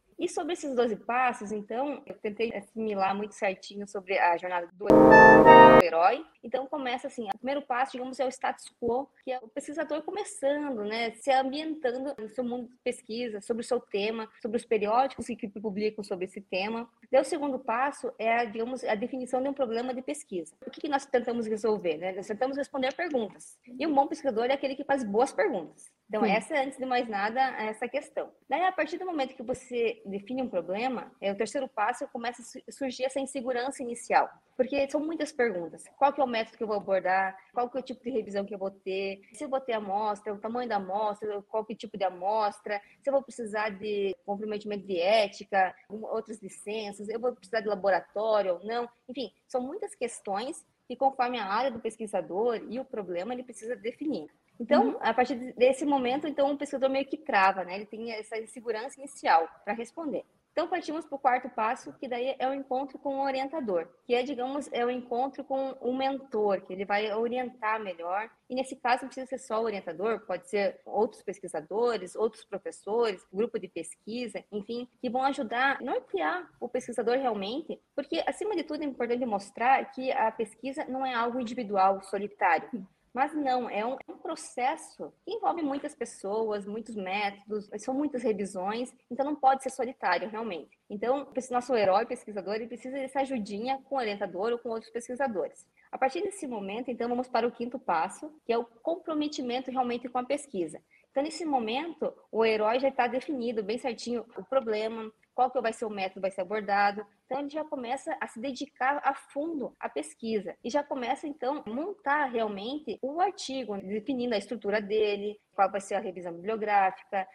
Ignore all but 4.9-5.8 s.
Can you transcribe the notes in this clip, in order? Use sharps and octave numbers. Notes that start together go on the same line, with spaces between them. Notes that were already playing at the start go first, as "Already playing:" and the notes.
Already playing: C3 D#3 A3 D#4
A5
C3 D#3 A#3 D#4 A#5